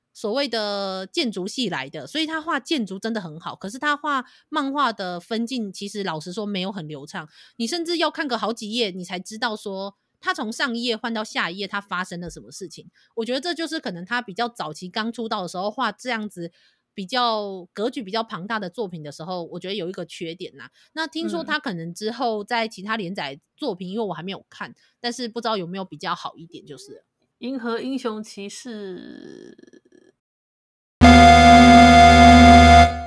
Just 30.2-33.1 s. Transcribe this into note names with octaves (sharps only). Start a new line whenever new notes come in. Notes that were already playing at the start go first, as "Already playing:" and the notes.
D#2 B3 F5